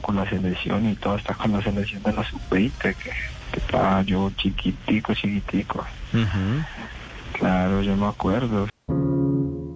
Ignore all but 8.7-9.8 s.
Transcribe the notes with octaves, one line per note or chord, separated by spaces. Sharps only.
D#2 C#3 F3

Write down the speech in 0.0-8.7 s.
con la selección y todo, hasta con la selección de la sub-20, que, que estaba yo chiquitico, chiquitico. Claro, yo me acuerdo,